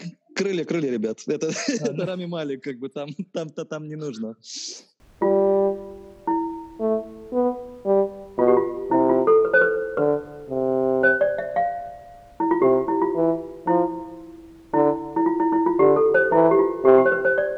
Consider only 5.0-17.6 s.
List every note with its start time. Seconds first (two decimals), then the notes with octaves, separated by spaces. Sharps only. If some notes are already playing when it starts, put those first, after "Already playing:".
5.22 G3 F4
6.27 E4
6.80 A3
7.33 B3
7.86 G3
8.38 B2 F4
8.48 G4
8.57 F4
8.91 C3 E4
9.09 F4
9.27 A4
9.45 B4
9.53 C5
9.62 B4
9.97 D3 B4
10.50 C3
11.03 C5
11.21 D5
11.38 E5
11.56 F5
12.40 E4
12.51 F4
12.62 C3 G4
12.88 E4
13.02 F4
13.15 E3
13.67 F3 E4
14.74 D3 E4
15.16 E4
15.26 F4
15.40 E4
15.52 E4
15.66 F4
15.79 D3 G4
15.96 A4
16.14 C5
16.32 E3 E4
16.51 G4
16.59 F4
16.85 C3 G4
16.98 G4
17.06 C5
17.12 B4
17.25 C5
17.38 D5